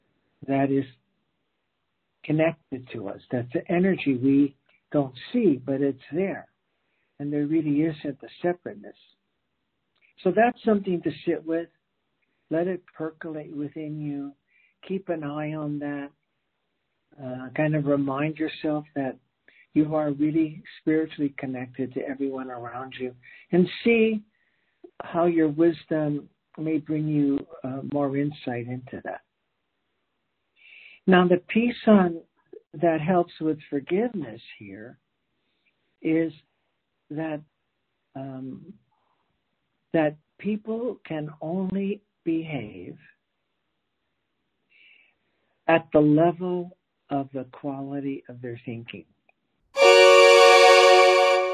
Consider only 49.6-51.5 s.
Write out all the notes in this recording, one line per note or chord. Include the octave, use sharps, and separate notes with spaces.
F#4 A#4 C#5 D6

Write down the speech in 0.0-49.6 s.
that is connected to us. That's the energy we don't see, but it's there. And there really isn't a separateness. So that's something to sit with. Let it percolate within you. Keep an eye on that. Uh, kind of remind yourself that you are really spiritually connected to everyone around you and see how your wisdom may bring you uh, more insight into that. Now, the piece on that helps with forgiveness here is that um, that people can only behave at the level of the quality of their thinking.